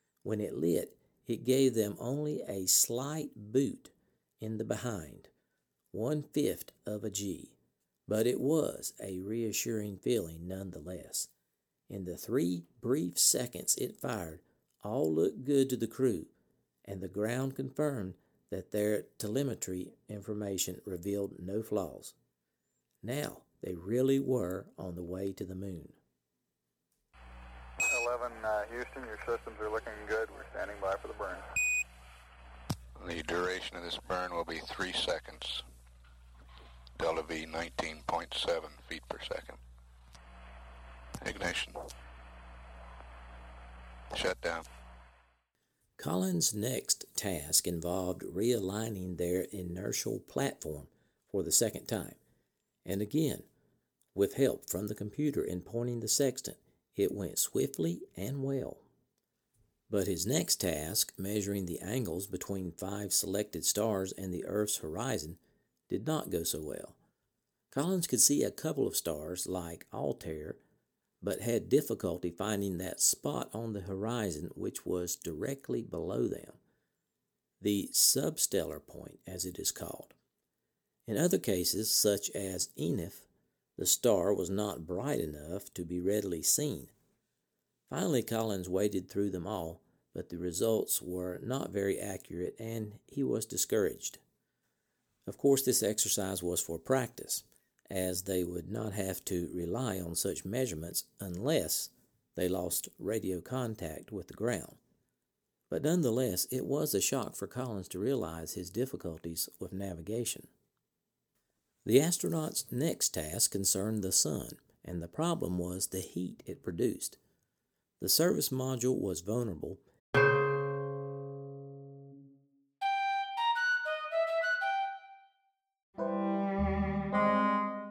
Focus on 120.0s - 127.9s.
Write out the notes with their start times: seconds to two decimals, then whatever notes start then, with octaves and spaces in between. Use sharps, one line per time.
120.14 C#3 C5
122.81 G5
123.37 A#5
123.55 F#6
123.85 D#5
124.11 E5
124.27 E5
124.42 F#6
124.61 G5
125.98 G3 E4 B4 C5
126.59 D#2
127.13 G#3 C4 D5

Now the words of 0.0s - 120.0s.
when it lit, it gave them only a slight boot in the behind, one fifth of a G, but it was a reassuring feeling nonetheless. In the three brief seconds it fired, all looked good to the crew, and the ground confirmed that their telemetry information revealed no flaws. Now they really were on the way to the moon. 11 uh, Houston, your systems are looking good. We're standing by for the burn. The duration of this burn will be three seconds. Delta V 19.7 feet per second. Ignition. Shut down. Collins' next task involved realigning their inertial platform for the second time, and again, with help from the computer in pointing the sextant, it went swiftly and well. But his next task, measuring the angles between five selected stars and the Earth's horizon, did not go so well. Collins could see a couple of stars like Altair but had difficulty finding that spot on the horizon which was directly below them, the substellar point, as it is called. In other cases, such as Enif, the star was not bright enough to be readily seen. Finally, Collins waded through them all, but the results were not very accurate and he was discouraged. Of course, this exercise was for practice as they would not have to rely on such measurements unless they lost radio contact with the ground. But nonetheless, it was a shock for Collins to realize his difficulties with navigation. The astronaut's next task concerned the sun, and the problem was the heat it produced. The service module was vulnerable